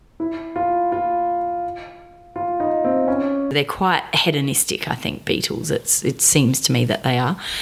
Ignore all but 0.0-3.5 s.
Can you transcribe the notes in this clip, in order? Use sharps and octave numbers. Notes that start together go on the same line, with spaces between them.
E4
F4
F4
F4
D#4
C4
C#4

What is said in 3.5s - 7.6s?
they're quite hedonistic, I think, beetles. It's it seems to me that they are.